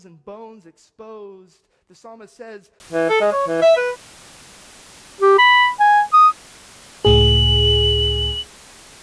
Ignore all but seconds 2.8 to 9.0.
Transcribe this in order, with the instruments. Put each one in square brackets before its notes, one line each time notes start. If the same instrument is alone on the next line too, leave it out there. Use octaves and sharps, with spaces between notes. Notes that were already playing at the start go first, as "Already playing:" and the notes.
[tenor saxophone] E3
A4
G#3
C#5
E3
E5
B4
[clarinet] G4
B5
G#5
D#6
[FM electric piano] C#2 A2 G#4 [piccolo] F#7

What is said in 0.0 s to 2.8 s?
and bones exposed, the psalmist says,